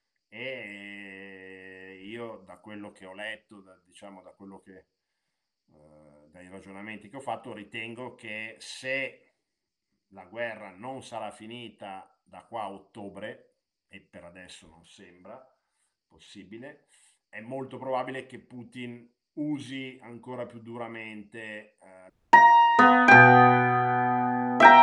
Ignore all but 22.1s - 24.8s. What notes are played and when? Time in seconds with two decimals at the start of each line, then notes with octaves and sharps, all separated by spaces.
22.33 A#5
22.79 B3
23.08 B2 G5
24.60 E5 G5 A#5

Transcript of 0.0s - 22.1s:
E io, da quello che ho letto, da, diciamo da quello che eh, dai ragionamenti che ho fatto, ritengo che se la guerra non sarà finita da qua a ottobre, e per adesso non sembra possibile, è molto probabile che Putin usi ancora più duramente eh,